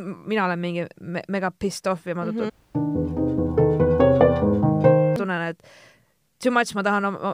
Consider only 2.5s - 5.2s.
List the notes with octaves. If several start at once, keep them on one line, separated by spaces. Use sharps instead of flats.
D#3 D4
E2
C3 D#4
E2
D#3 A4
E2 B4
C3 C#5
E2 D5
G#2
D#3
D#3 C5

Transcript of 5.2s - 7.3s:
tunnen, et too much, ma tahan,